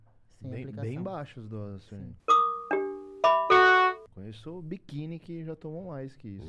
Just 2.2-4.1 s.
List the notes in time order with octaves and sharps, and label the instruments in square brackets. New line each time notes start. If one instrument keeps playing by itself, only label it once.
[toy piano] A#4 D6 D#6
D4 G4
E5 B5 D6
[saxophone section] F#4 [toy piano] A4